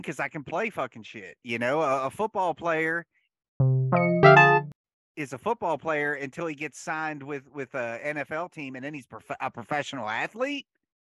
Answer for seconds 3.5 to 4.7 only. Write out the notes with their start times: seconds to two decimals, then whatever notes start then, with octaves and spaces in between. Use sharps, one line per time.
3.60 C3
3.92 F3 D#5 C#7
4.23 D3 G4 E5 F5
4.36 F4 G#4 A5